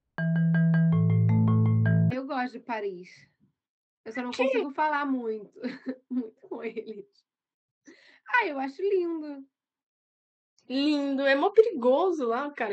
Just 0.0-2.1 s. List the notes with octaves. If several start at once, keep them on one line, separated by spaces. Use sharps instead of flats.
E3
E3
E3
E3
A2
A2
A3
A2
A2
E3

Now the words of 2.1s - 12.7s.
Eu gosto de Paris. Eu só não consigo falar muito, muito com eles. Ah, eu acho lindo. Lindo, é mó perigoso lá, cara.